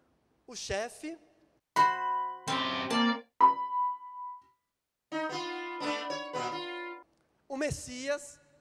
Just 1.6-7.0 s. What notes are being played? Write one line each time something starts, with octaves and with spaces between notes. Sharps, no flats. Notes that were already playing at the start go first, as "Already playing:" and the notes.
F#4 C5 B5
F#2 C4 G4
A#3 D5 A5
B5
D#4
B3 F4
A3 B3 D4
C#5
A#2 B3 B4
F4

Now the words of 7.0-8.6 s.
o Messias,